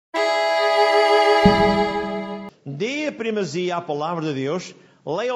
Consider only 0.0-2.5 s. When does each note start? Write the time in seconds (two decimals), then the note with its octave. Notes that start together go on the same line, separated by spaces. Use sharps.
0.14 E4 G#4 D5
1.45 G3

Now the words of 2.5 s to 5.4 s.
dê a primazia à palavra de Deus, leia